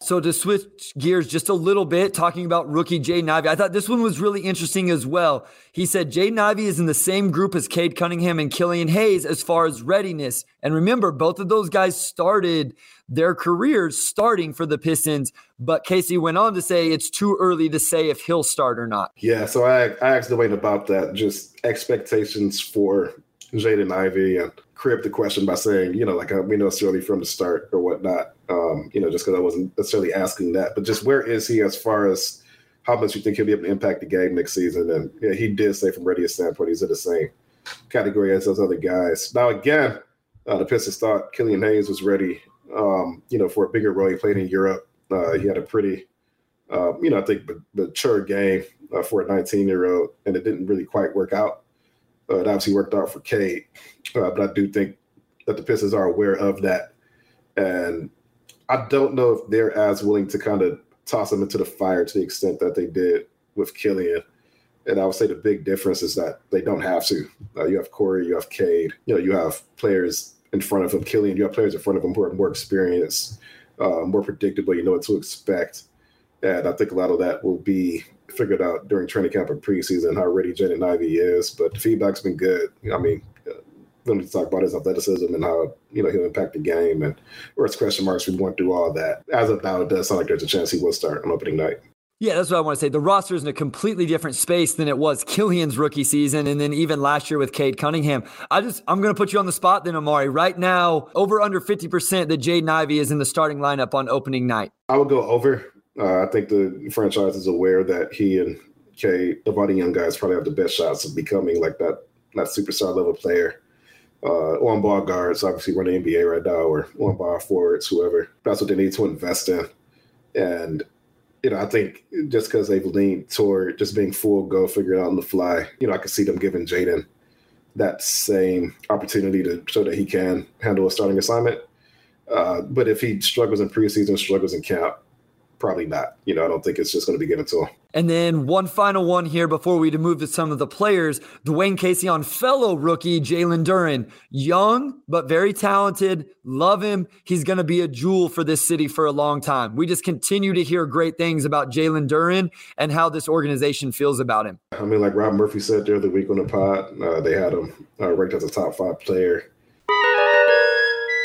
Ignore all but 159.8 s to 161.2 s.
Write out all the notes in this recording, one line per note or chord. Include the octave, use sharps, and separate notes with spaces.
G#4 B5
B4 A#5
D5 G#5
A#5
B4
A#4 G#6
B6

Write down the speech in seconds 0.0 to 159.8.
So to switch gears just a little bit, talking about rookie Jaden Ivey, I thought this one was really interesting as well. He said Jaden Ivey is in the same group as Cade Cunningham and Killian Hayes as far as readiness. And remember, both of those guys started their careers starting for the Pistons. But Casey went on to say it's too early to say if he'll start or not. Yeah, so I, I asked Dwane about that, just expectations for Jaden Ivey and crib the question by saying, you know, like uh, we know early from the start or whatnot, um, you know, just because I wasn't necessarily asking that. But just where is he as far as how much you think he'll be able to impact the game next season? And yeah, he did say from ready standpoint, he's in the same category as those other guys. Now, again, uh, the Pistons thought Killian Hayes was ready, um, you know, for a bigger role. He played in Europe. Uh, he had a pretty, uh, you know, I think mature game uh, for a 19 year old, and it didn't really quite work out. Uh, it obviously worked out for Cade, uh, but I do think that the Pistons are aware of that, and I don't know if they're as willing to kind of toss him into the fire to the extent that they did with Killian. And I would say the big difference is that they don't have to. Uh, you have Corey, you have Cade, you know, you have players in front of him, Killian, you have players in front of him who are more experienced, uh, more predictable, you know what to expect. And I think a lot of that will be figured out during training camp and preseason how ready Jaden Ivey is. But the feedback's been good. I mean, uh, we need to talk about his athleticism and how you know he'll impact the game and where it's question marks. We went through all that. As of now, it does sound like there's a chance he will start on opening night. Yeah, that's what I want to say. The roster is in a completely different space than it was Killian's rookie season, and then even last year with Cade Cunningham. I just I'm going to put you on the spot then, Omari. Right now, over under 50 percent that Jaden Ivey is in the starting lineup on opening night. I would go over. Uh, I think the franchise is aware that he and Cade, the body young guys, probably have the best shots of becoming like that that superstar level player. Uh, on ball guards, obviously running NBA right now, or on ball forwards, whoever. That's what they need to invest in. And you know, I think just because they've leaned toward just being full go, figure it out on the fly, you know, I could see them giving Jaden that same opportunity to show that he can handle a starting assignment. Uh, but if he struggles in preseason, struggles in camp, probably not. You know, I don't think it's just going to be given to him. And then one final one here before we move to some of the players. Dwane Casey on fellow rookie Jalen Duren. Young, but very talented. Love him. He's going to be a jewel for this city for a long time. We just continue to hear great things about Jalen Duren and how this organization feels about him. I mean, like Rob Murphy said the other week on the pod, uh, they had him uh, ranked as a top five player